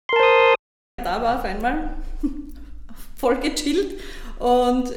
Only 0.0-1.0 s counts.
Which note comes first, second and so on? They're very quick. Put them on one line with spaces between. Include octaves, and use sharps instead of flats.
C6 A#4 A5 C5 D#6